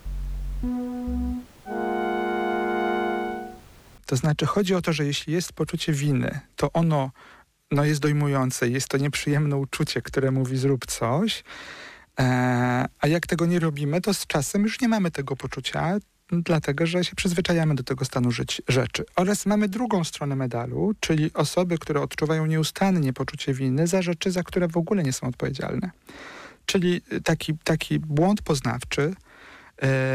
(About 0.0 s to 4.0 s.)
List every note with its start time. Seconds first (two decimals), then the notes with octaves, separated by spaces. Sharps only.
0.05 F#1
0.63 B3
1.07 C2
1.67 G#3 A#3 F4 F#5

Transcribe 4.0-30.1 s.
To znaczy chodzi o to, że jeśli jest poczucie winy, to ono no, jest dojmujące, jest to nieprzyjemne uczucie, które mówi zrób coś, e, a jak tego nie robimy, to z czasem już nie mamy tego poczucia, dlatego że się przyzwyczajamy do tego stanu żyć, rzeczy. Oraz mamy drugą stronę medalu, czyli osoby, które odczuwają nieustannie poczucie winy za rzeczy, za które w ogóle nie są odpowiedzialne. Czyli taki, taki błąd poznawczy,